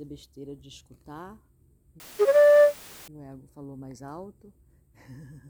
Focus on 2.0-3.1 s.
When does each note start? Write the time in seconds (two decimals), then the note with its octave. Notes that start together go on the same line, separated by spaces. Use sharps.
2.19 G#4
2.26 C#5
2.33 D5